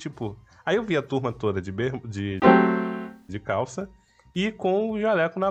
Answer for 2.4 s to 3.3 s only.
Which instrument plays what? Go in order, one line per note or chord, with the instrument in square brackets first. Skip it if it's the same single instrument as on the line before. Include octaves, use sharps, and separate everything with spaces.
[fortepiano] F#3 A3 C4 G4